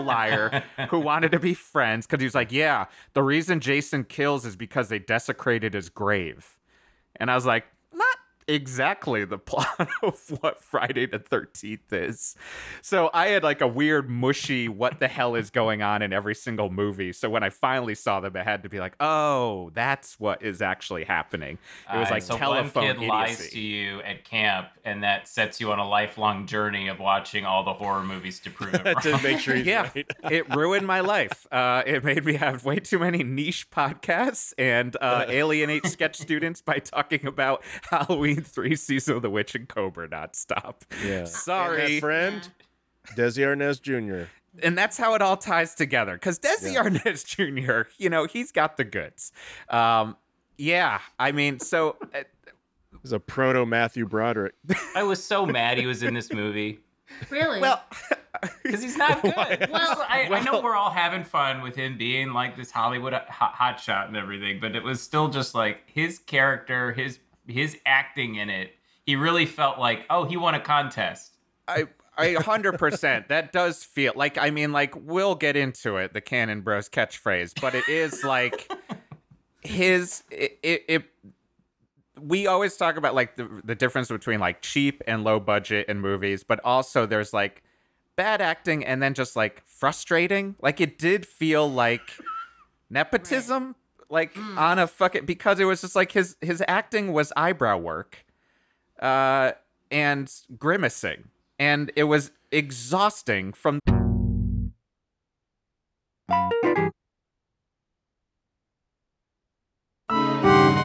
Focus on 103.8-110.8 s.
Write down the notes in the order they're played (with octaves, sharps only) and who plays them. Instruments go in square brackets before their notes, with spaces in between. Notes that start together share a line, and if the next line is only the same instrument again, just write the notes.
[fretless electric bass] A1 F#2 A#2
[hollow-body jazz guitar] F#2 F5 B5
A#4
B3 D#4 F4 G4 B4 D5
G2 E3 G4 G#4
[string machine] C#3 D#4 [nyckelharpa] A3 B5 [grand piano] E6
[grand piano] E1 G2 [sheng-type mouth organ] G4 [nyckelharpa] F#5 C6